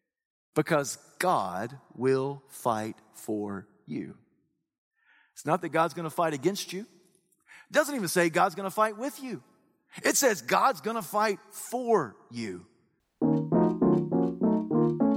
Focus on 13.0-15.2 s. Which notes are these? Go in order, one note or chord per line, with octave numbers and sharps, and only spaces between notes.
D#3 A#3 C#4
F3 A3 D#4 F#4
D#3 F#3 A3 C#4 F4
F3 A#3 C#4 F#4
F#3 A3 D#4
D#3 A#3 F4
A3 C#4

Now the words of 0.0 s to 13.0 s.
because God will fight for you. It's not that God's going to fight against you. It doesn't even say God's going to fight with you. It says God's going to fight for you.